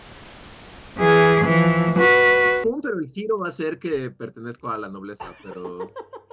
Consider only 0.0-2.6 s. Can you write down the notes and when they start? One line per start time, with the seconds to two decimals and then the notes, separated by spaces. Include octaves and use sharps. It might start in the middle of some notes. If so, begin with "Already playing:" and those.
0.98 E3 G#4
1.45 E3 F3
1.99 F#4 B4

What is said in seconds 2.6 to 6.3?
común, pero el giro va a ser que pertenezco a la nobleza, pero